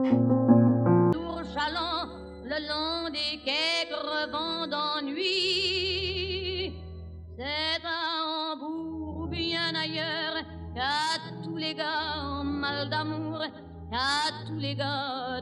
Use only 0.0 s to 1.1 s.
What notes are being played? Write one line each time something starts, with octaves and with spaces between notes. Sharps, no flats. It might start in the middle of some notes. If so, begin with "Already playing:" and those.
Already playing: C4
A#2
C4
A#2
A#2
F3